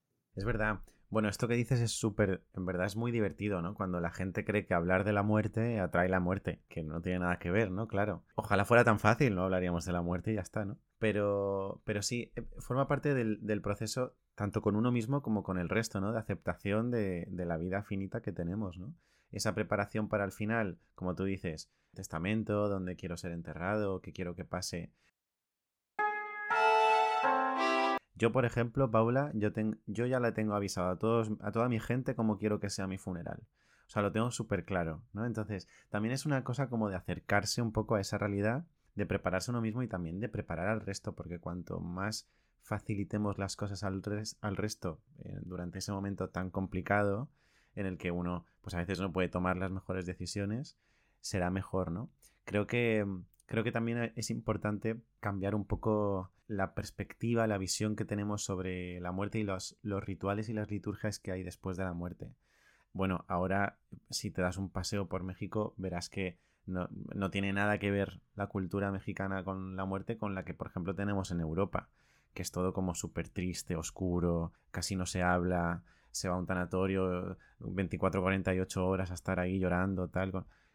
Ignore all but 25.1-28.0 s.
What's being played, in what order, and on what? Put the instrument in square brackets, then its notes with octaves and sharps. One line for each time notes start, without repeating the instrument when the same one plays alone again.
[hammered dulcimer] G#4
[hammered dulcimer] A4 A#4 [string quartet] E5 F#5 A5
[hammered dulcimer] C4 A#4 C#5
[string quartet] E4 G4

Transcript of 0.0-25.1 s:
Es verdad. Bueno, esto que dices es súper, en verdad es muy divertido, ¿no? Cuando la gente cree que hablar de la muerte atrae la muerte, que no tiene nada que ver, ¿no? Claro. Ojalá fuera tan fácil, no hablaríamos de la muerte y ya está, ¿no? Pero, pero sí, eh, forma parte del, proceso tanto con uno mismo como con el resto, ¿no? De aceptación de, de la vida finita que tenemos, ¿no? Esa preparación para el final, como tú dices, testamento, dónde quiero ser enterrado, qué quiero que pase